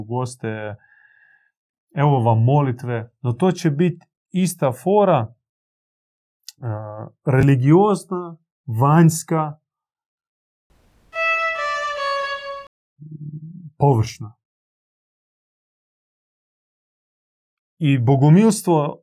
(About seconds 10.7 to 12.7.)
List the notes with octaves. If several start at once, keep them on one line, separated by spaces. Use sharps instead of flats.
E5
D5
C#5